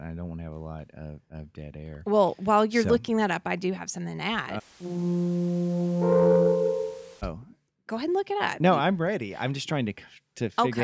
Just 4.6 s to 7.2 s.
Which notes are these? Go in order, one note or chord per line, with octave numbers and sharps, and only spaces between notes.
F3
A4 A#4 C5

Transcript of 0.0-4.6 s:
I don't want to have a lot of, of dead air. Well, while you're So- looking that up, I do have something to add.